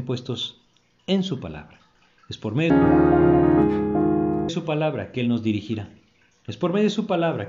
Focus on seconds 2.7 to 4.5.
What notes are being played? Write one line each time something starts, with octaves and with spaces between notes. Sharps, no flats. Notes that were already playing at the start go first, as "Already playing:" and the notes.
Already playing: D#2 C#3 F3 C#4 D#4 G#4
D#2 D#4
F4
D#4
F4
C#3 F3 D#4
F4
D#4
G#2 G#4
D#3 F4